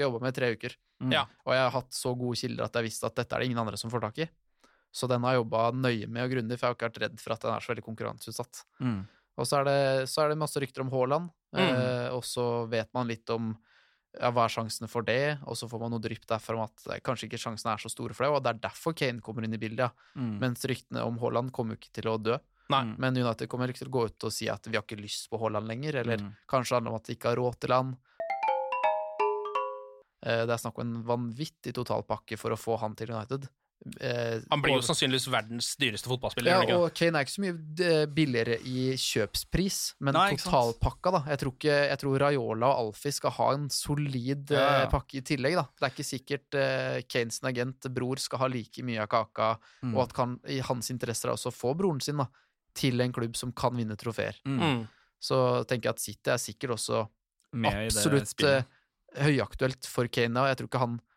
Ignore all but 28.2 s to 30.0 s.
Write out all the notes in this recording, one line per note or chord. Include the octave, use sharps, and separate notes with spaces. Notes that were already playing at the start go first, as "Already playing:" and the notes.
Already playing: E5
G5
A5
C5 G#5
B5
D#5 G#5 A#5
G#4 A5 B5
D6
C5 B5 C#6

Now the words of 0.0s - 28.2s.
har jobba med i tre uker, Mm. Ja. og jeg har hatt så gode kilder at jeg visste at dette er det ingen andre som får tak i. Så den har jeg jobba nøye med og grundig, for jeg har ikke vært redd for at den er så veldig konkurranseutsatt. Mm. Og så er det, så er det masse rykter om Haaland, eh, og så vet man litt om ja, hva er sjansene for det, og så får man noe drypp derfra om at eh, kanskje ikke sjansene er så store for det, og det er derfor Kane kommer inn i bildet, ja. Mm. Mens ryktene om Haaland kommer jo ikke til å dø. Nei. Men United kommer ikke til å gå ut og si at vi har ikke lyst på Haaland lenger, eller Mm. kanskje det handler om at de ikke har råd til han.